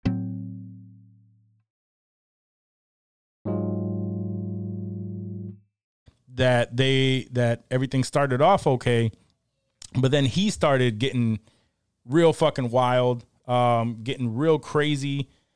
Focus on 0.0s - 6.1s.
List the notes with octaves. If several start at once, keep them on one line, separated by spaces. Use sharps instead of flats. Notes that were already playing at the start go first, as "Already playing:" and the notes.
A2 F#3 C4
G#2 F#3 G#3 F4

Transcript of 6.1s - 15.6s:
that they that everything started off okay, but then he started getting real fucking wild, um getting real crazy.